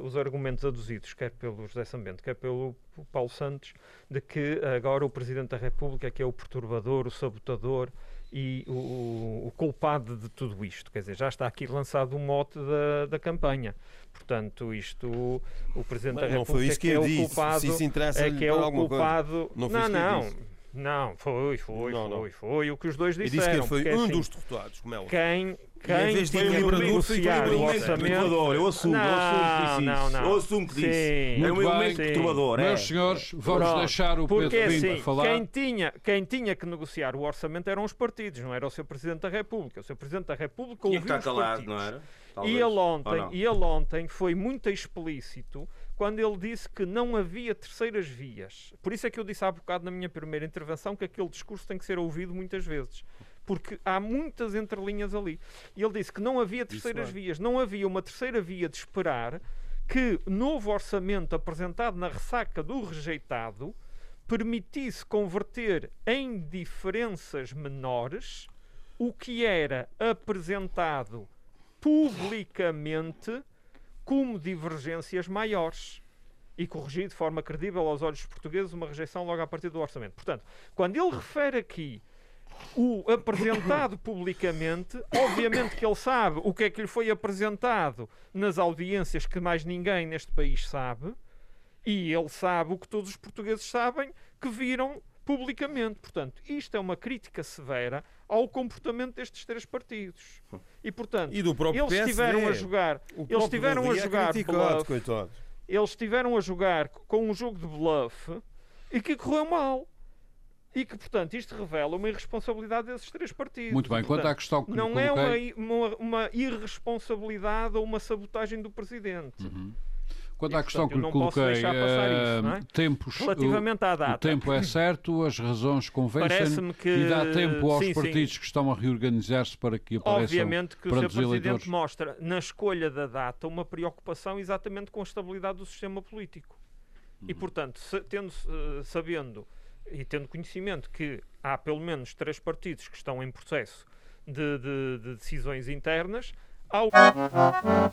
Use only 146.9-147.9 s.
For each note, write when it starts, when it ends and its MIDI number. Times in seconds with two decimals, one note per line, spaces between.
146.95 147.09 47
146.95 147.09 55
146.95 147.09 75
146.95 147.09 78
146.95 147.09 80
146.95 147.09 85
147.12 147.26 49
147.33 147.49 48
147.33 147.49 53
147.52 147.59 66
147.64 147.86 42
147.64 147.86 55
147.64 147.86 57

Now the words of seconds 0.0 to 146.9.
os argumentos aduzidos, quer pelo José Sambento, quer pelo Paulo Santos, de que agora o Presidente da República é que é o perturbador, o sabotador e o, o, culpado de tudo isto. Quer dizer, já está aqui lançado o mote da, da campanha. Portanto, isto, o Presidente Bem, da República é que, que é o culpado. Se interessa é que é o culpado. Não, não. não. Não, foi, foi, não, foi, não. foi o que os dois disseram. E disse que foi um assim, dos derrotados, como é Quem, quem tinha que negociar o orçamento... Eu assumo, não, eu assumo não, não. Eu assumo que disse. Sim, é um elemento perturbador. Meus é. senhores, vamos Pronto. deixar o Pedro Porque, Pinto assim, falar. Quem tinha, quem tinha que negociar o orçamento eram os partidos, não era o seu Presidente da República. O seu Presidente da República ouviu os calado, partidos. Não era? E ele, ontem, e ele ontem foi muito explícito quando ele disse que não havia terceiras vias. Por isso é que eu disse há bocado na minha primeira intervenção que aquele discurso tem que ser ouvido muitas vezes. Porque há muitas entrelinhas ali. E ele disse que não havia terceiras é. vias. Não havia uma terceira via de esperar que novo orçamento apresentado na ressaca do rejeitado permitisse converter em diferenças menores o que era apresentado publicamente como divergências maiores e corrigir de forma credível aos olhos portugueses uma rejeição logo a partir do orçamento. Portanto, quando ele refere aqui o apresentado publicamente, obviamente que ele sabe o que é que lhe foi apresentado nas audiências que mais ninguém neste país sabe, e ele sabe o que todos os portugueses sabem, que viram publicamente. Portanto, isto é uma crítica severa ao comportamento destes três partidos. E, portanto, E do próprio eles estiveram a jogar, O eles próprio estiveram a é jogar bluff, coitado. eles estiveram a jogar com um jogo de bluff e que correu mal. E que, portanto, isto revela uma irresponsabilidade desses três partidos. Muito bem, quanto Portanto, à questão que não é coloquei, uma, uma, uma irresponsabilidade ou uma sabotagem do Presidente. Quanto e, à questão portanto, que lhe coloquei, deixar passar eh, isso, não é? tempos, Relativamente à data. o tempo é certo, as razões convencem que- e dá tempo aos sim, sim. partidos que estão a reorganizar-se para que apareçam Obviamente que o Sr. Presidente eleitores. mostra na escolha da data uma preocupação exatamente com a estabilidade do sistema político. Uhum. E, portanto, se- tendo, eh, sabendo e tendo conhecimento que há pelo menos três partidos que estão em processo de, de- de decisões internas, ao